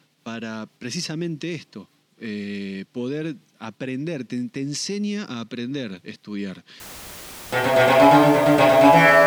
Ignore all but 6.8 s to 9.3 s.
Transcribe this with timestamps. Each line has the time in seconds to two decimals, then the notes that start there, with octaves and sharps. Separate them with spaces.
7.52 B2
7.64 C3
7.76 B2
7.88 C3
8.00 C#3
8.11 D3
8.23 D3
8.34 C3
8.46 D3
8.58 C3
8.69 C3
8.81 C#3
8.93 E2 E3